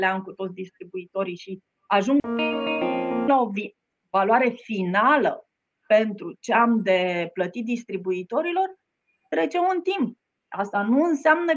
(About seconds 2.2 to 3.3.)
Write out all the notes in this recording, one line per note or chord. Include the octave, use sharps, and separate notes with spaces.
A#3
D#4
C#4
D#4
F3 C4
A#3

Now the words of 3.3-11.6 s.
la o valoare finală pentru ce am de plătit distribuitorilor, trece un timp. Asta nu înseamnă